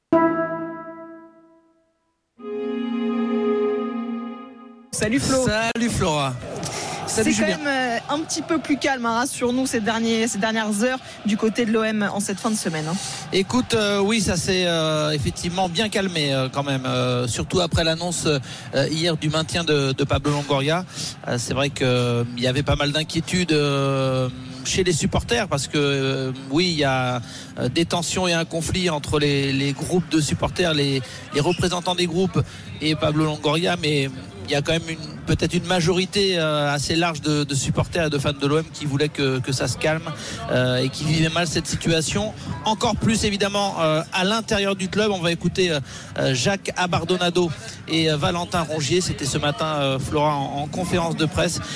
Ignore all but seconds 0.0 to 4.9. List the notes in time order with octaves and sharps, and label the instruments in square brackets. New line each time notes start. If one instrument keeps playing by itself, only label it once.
[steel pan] E4
[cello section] A#3 C4 G#4